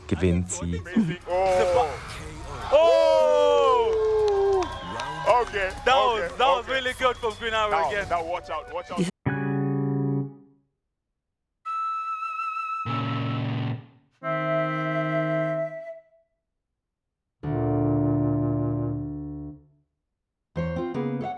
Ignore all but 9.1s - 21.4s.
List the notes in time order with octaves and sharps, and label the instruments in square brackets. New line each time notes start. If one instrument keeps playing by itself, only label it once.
[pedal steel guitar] C#3 G3 F#4 G#5 F#6
[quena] E6
[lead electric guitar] A#2 C#3
[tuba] D#3 [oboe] C4 [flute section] E5
[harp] D2 [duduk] A#2
[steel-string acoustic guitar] E2 C5 C#5
C4 F4
C#3 A#3 B3 G#4
A4 C#5 E5 F#5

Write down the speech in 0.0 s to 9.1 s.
gewinnt sie. oh! Ist